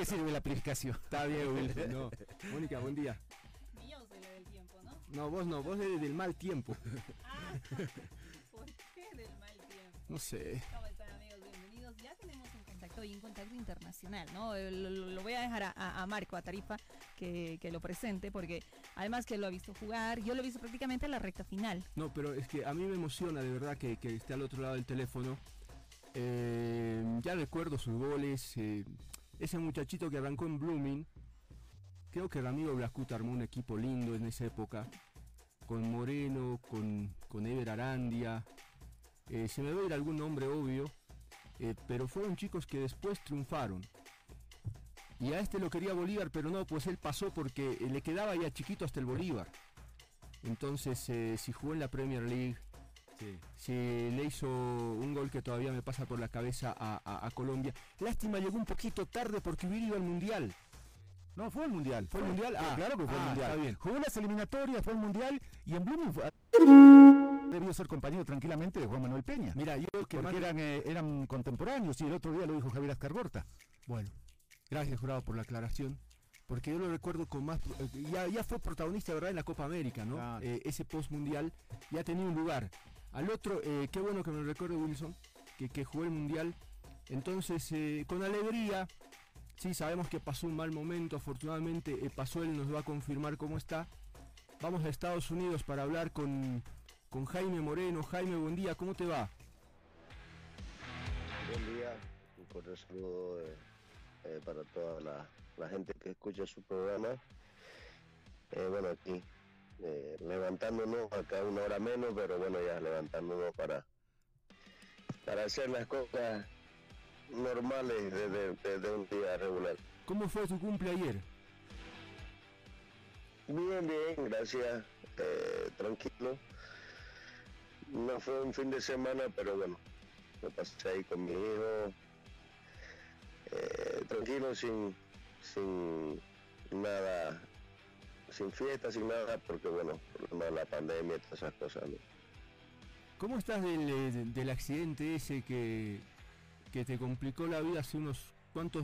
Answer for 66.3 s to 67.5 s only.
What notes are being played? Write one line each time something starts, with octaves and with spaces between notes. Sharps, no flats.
A#4
E4
C#4